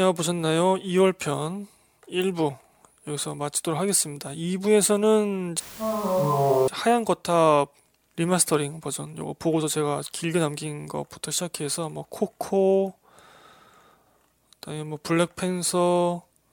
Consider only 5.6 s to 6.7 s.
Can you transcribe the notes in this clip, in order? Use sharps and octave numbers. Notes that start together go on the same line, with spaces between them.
A3
G#3
F#3
D3
C#3
C3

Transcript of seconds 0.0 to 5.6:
영화 보셨나요? 2월 편 1부 여기서 마치도록 하겠습니다. 2부에서는